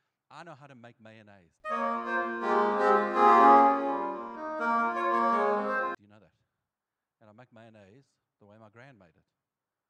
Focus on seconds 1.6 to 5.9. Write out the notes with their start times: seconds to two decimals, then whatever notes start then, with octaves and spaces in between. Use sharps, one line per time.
1.65 D#5
1.70 A#3 C#5
1.94 F4
2.06 C5
2.18 A#3
2.42 G#3 G4
2.67 C4
2.79 G4
2.90 F4
3.15 A#3 G#4
3.26 G4
3.38 C#4 G#4
3.62 F4
3.87 G3
4.11 A#3
4.35 D#4
4.59 A#3 A#4
4.77 A#4
4.83 F4
4.96 C#5
5.08 A#3 C#5
5.32 G#3 C#5
5.56 C4
5.68 C5
5.79 F4